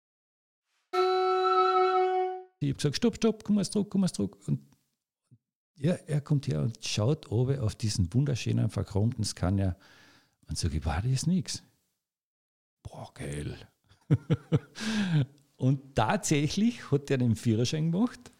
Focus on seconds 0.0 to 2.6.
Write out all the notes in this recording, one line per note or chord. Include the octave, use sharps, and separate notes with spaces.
F#4 E6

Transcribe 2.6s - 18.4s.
Ich habe gesagt, stopp, stopp, komm mal zurück, komm mal zurück. Und ja, er kommt her und schaut oben auf diesen wunderschönen, verchromten Scania und ich, war das nichts? Boah, geil. und tatsächlich hat er den Führerschein gemacht,